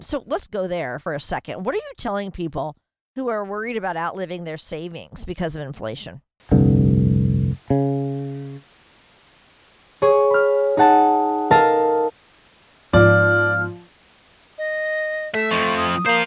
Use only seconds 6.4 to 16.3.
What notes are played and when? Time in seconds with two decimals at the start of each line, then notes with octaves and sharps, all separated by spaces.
6.51 F1 C2 G2 D3
7.70 C#3
10.02 G#4 C#5
10.30 B5 F6
10.77 D#4 G#4 F#5 A5
11.51 A4 A#4 D#5 F5 A5 A#5
12.93 G#2 F3 B3 D5 F6
14.58 D#5
15.34 A3 E5
15.51 F2 F3 C#6
15.77 D#6
16.06 A#3 C5 F5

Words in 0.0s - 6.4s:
So let's go there for a second. What are you telling people who are worried about outliving their savings because of inflation?